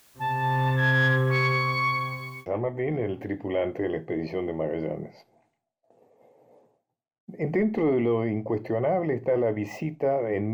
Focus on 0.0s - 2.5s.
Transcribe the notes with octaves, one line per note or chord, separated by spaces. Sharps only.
C3 A5
G#6
C#6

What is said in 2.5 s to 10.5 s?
San Martín, el tripulante de la expedición de Magallanes. Dentro de lo incuestionable está la visita en